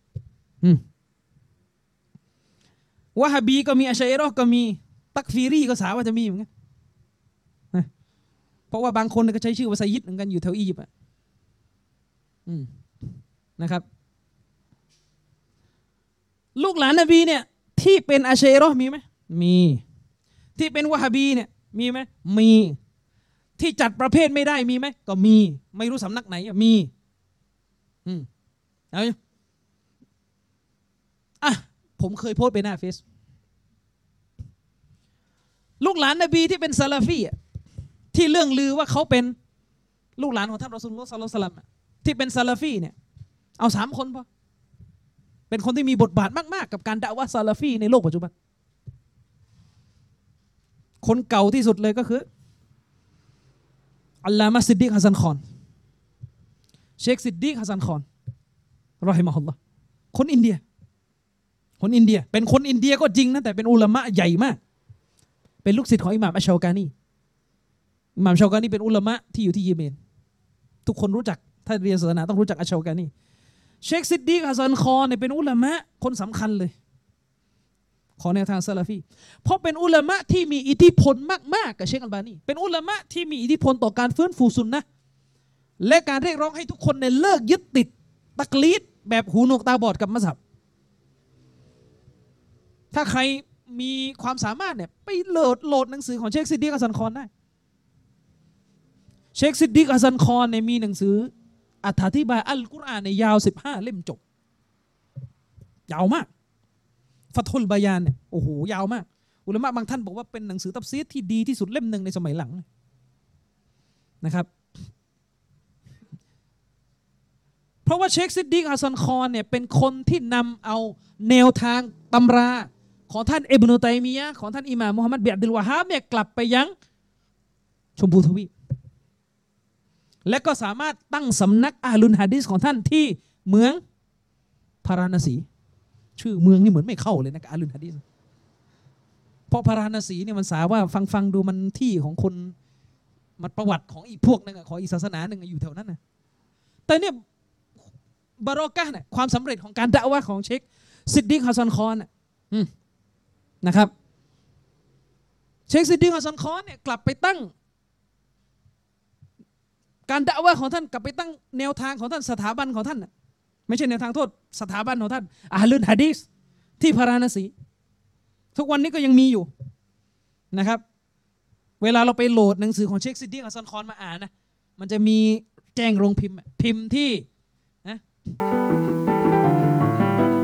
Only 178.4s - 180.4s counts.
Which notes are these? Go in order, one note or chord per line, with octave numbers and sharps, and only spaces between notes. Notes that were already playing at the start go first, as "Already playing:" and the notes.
Already playing: G3 A4
B3
E3
E3
G3 A4
A4
E3
G4
D3 F4
D3
A2
G3
B3 E4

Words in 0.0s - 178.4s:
อืมวะฮาบีก็มีอาชัยเอรอห์ก็มีตักฟีรีก็สาว่าจะมีเหมือนกันนะเพราะว่าบางคนก็ใช้ชื่อว่าไซยิดเหมือนกันอยู่แถวอียิปต์อะอืมนะครับลูกหลานนบีเนี่ยที่เป็นอาชัยเอรอห์มีไหมมีที่เป็นวะฮาบีเนี่ยมีไหมมีที่จัดประเภทไม่ได้มีไหมก็มีไม่รู้สำนักไหนอะมีอืมเอาอยู่อะผมเคยโพสไปหน้าเฟซลูกหลานนบีที่เป็นซาลาฟีอะที่เลื่องลือว่าเขาเป็น ลูกหลานของท่านรอซูลุลลอฮ์صلى الله عليه وسلمอะ ที่เป็นซาลาฟีเนี่ยเอาสามคนพอเป็นคนที่มีบทบาทมาก ๆ กับการดะอ์วะฮ์ซาลาฟีในโลกปัจจุบันคนเก่าที่สุดเลยก็คืออัลลามะซิดดิกฮัสซันคอนเชคซิดดิกฮัสซันคอน رحمه الله คนอินเดียคนอินเดีย เป็นคนอินเดียก็จริงนะแต่เป็นอุลามะใหญ่มากเป็นลูกศิษย์ของอิหม่ามอัชชาวกานีอิหม่ามอัชชาวกานีเป็นอุลามะที่อยู่ที่เยเมนทุกคนรู้จักถ้าเรียนศาสนาต้องรู้จักอัชชาวกานีเชคซิดดิกฮัสซันคอนเนี่ยเป็นอุลามะคนสำคัญเลยของแนวทางซาลาฟีเพราะเป็นอุลามะที่มีอิทธิพลมาก ๆ กับเชคอัลบานีเป็นอุลามะที่มีอิทธิพลต่อการฟื้นฟูซุนนะและการเรียกร้องให้ทุกคนเนี่ยเลิกยึดติดตักลีดแบบหูหนวกตาบอดกับมัสฮับถ้าใครมีความสามารถเนี่ยไปโหลดโหลดหนังสือของเชคซิดดิกฮัสซันคอนได้เชคซิดดิกฮัสซันคอนเนี่ยมีหนังสือ อธิบายอัลกุรอานในยาว 15 เล่มจบ ยาวมากฟัตฮุลบายานเนี่ยโอ้โหยาวมากอุลามะบางท่านบอกว่าเป็นหนังสือตัฟซีรที่ดีที่สุดเล่มหนึ่งในสมัยหลังนะครับเพราะว่าเชคซิดดิกฮัสซันคอนเนี่ยเป็นคนที่นำเอาแนวทางตำราของท่านอิบนุตัยมียะของท่านอิหม่ามมุฮัมมัดบินอับดิลวะฮาบเนี่ยกลับไปยังชมพูทวีปและก็สามารถตั้งสำนักอาลุนฮะดิษของท่านที่เมืองพาราณสีชื่อเมืองนี่เหมือนไม่เข้าเลยนะอาลุนฮะดิษเพราะพาราณสีเนี่ยมันสาว่าฟังฟังดูมันที่ของคนมันประวัติของอีกพวกนึงอะของอีกศาสนาหนึ่งอยู่แถวนั้นนะแต่เนี่ยบารอกะเนี่ยความสำเร็จของการดะวะของเชคซิดดิกฮัสซันคอนน่ะนะครับเชคซิดดิกฮัสซันคอนเนี่ยกลับไปตั้งการดะวะของท่านกลับไปตั้งแนวทางของท่านสถาบันของท่านไม่ใช่แนวทางโทษสถาบันของท่านอะฮ์ลุลฮะดีสที่พาราณสีทุกวันนี้ก็ยังมีอยู่นะครับเวลาเราไปโหลดหนังสือของเชคซิดดิกฮัสซันคอนมาอ่านนะมันจะมีแจ้งโรงพิมพ์พิมพ์ที่